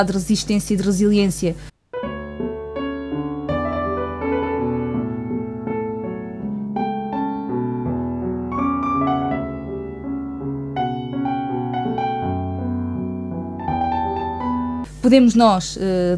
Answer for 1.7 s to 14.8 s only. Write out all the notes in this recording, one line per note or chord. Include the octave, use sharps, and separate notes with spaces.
B4
D2 C#5
A3
C#4 C#5
D3
E2 D5
E5
D5
G3
B4
C#4 A4
B4
A4
B2
A2
A3
A2 A4
F#3 C#5
C#2
A3 G5
C#4 A5
B2
E2
F#3
C#6
C#4 D6
D6
C#3
E5
F#5
F#5
D2 E5
G3
C#4
C#3
B2 F#5
C#4
G5
B2
F#5
A3
G5
F#2
B3
F#2
E3
A5
E2 G5
G5
A5
G3
A5
B3 B5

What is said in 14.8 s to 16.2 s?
podemos nós uh,